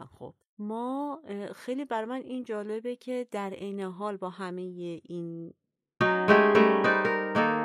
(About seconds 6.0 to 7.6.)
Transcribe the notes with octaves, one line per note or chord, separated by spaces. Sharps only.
F#3 C#4 D#4
G#3 A3 G4 G#4
G3 A3 C#4 A#4
D#4 B4 C5 D5
A#4
D#3 A#3 D#4 A4